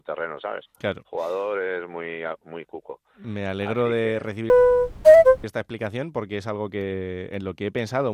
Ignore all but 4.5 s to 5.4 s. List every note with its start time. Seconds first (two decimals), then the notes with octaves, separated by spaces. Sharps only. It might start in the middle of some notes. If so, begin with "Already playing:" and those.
Already playing: B4
5.05 D#5
5.14 E5
5.25 C5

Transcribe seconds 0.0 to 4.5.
terreno, ¿sabes? Claro. El jugador es muy, muy cuco. Me alegro de recibir